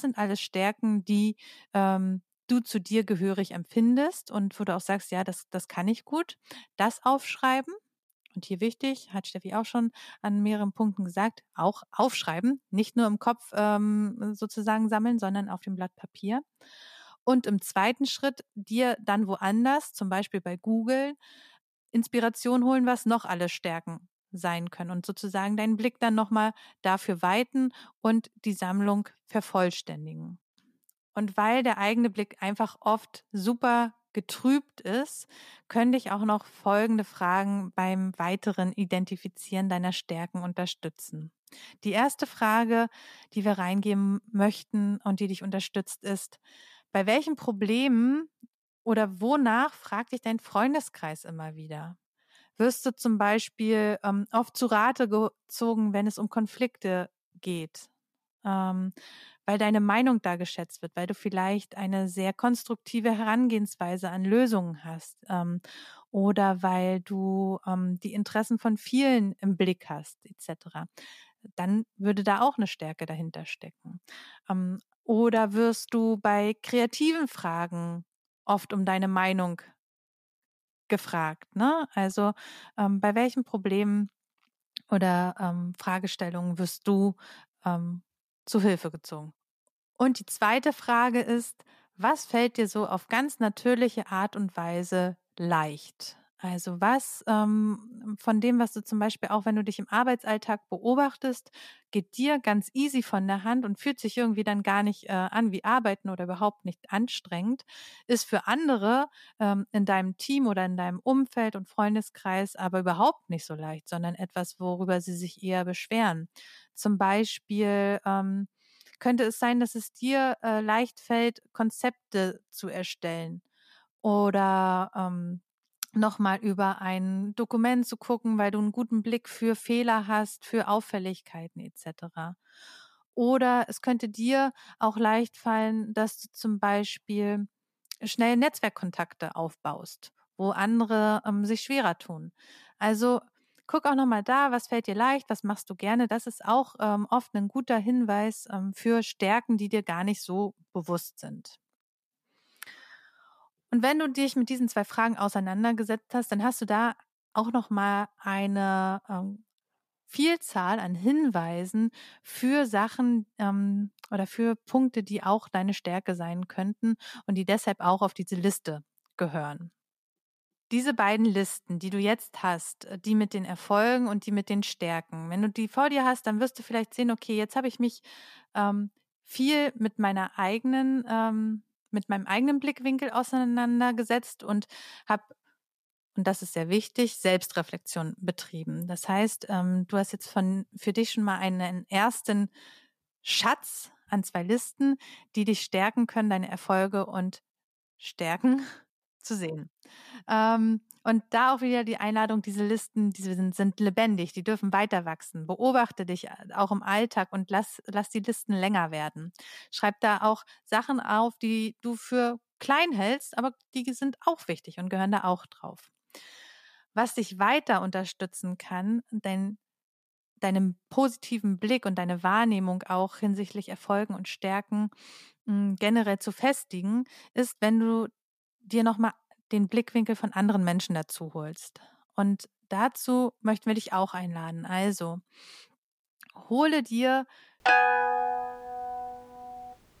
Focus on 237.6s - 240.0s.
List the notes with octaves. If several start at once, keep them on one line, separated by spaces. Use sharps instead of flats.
B3 G#5